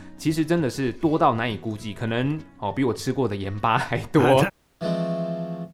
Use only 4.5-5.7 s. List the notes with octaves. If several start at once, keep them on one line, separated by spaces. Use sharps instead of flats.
E3 F3 G#3 A3 C4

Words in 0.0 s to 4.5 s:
其实真的是多到难以估计，可能哦比我吃过的盐巴还多。